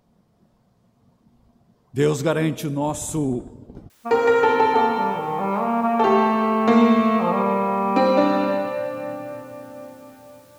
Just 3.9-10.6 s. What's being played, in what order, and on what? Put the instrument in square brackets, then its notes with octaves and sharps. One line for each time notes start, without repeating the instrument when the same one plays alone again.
[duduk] A#3
[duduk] C4 [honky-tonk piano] A#4
[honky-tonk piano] A#4
A4
A4
[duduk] A#3 [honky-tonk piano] A4
[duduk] G3
D#3
G3
A#3
A#3
[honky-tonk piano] A4
[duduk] A3 [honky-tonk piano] G4
[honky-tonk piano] A#3
[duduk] F3
G3
[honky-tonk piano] C4
D4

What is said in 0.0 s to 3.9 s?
Deus garante o nosso